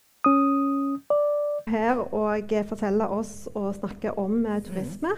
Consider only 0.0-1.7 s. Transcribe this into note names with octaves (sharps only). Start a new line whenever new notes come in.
C#4 D#6
D5